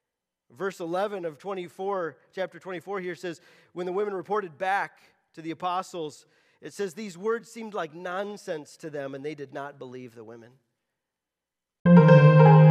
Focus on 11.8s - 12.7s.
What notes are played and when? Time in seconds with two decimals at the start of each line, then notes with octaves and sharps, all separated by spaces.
11.85 F3 C5
11.97 D#3 A#4
12.08 C5
12.14 D3
12.27 D#3
12.39 A#4
12.45 G#4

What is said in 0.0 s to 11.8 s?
Verse 11 of 24, chapter 24 here says, When the women reported back to the apostles, it says, These words seemed like nonsense to them, and they did not believe the women.